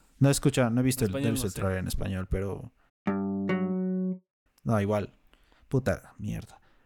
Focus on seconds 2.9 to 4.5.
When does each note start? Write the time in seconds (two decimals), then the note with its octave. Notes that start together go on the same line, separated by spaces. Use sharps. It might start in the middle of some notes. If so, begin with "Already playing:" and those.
3.07 G2
3.49 F#3